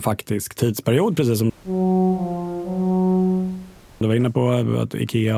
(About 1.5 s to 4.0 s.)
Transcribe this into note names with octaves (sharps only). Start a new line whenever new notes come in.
F#3
F3
F#3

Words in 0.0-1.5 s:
faktisk tidsperiod, precis som